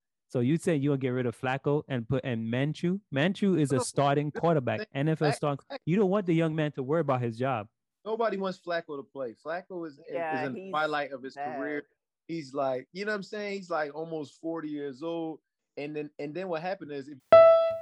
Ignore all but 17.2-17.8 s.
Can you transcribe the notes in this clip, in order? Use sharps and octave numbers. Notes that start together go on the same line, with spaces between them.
E5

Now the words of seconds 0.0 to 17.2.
So you say you'll get rid of Flacco and put and Minshew. Minshew is a starting quarterback, NFL starting. You don't want the young man to worry about his job. Nobody wants Flacco to play. Flacco is, Yeah, is in the twilight of his bad. career. He's like, you know what I'm saying? He's like almost 40 years old. And then and then what happened is if